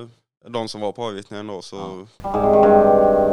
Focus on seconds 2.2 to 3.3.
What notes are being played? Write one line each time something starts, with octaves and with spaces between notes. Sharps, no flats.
G3
G#2
C3
D#3
G2